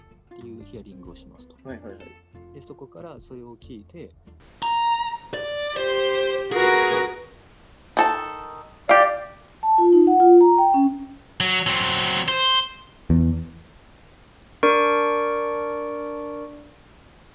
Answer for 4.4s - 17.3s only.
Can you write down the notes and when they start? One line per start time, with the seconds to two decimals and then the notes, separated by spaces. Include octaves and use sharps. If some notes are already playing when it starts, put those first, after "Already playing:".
4.63 A#5
5.34 D5
5.76 G4 C5
6.52 F#4 G#4 A#4 B4
7.97 D#3 A4 A5
8.89 G4 D5 F5
9.63 A5
9.78 F4
9.93 D#4
10.07 F#5
10.20 F4
10.41 A#5
10.58 G5
10.74 C#4
11.40 F#3
11.67 F#3 C4
12.28 C5
13.10 E2
14.63 D4 A#4 D5 C#6 D7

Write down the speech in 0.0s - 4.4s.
っていうヒアリングをしますと。はいはいはいで、そこからそれを聞いて、